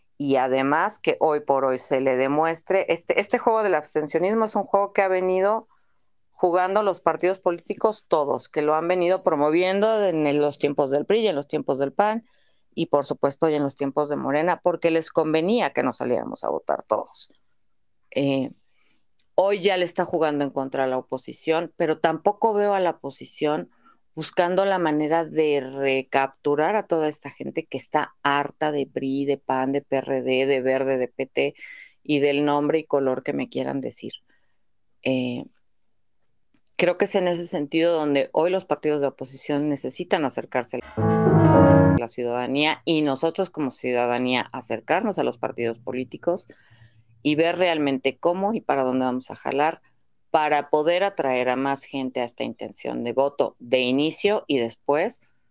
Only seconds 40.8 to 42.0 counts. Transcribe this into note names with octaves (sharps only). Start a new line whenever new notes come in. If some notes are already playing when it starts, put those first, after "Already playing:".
A2 E3
G#2 D#3 F#4
E4
D#4
F#2 D#3 C#4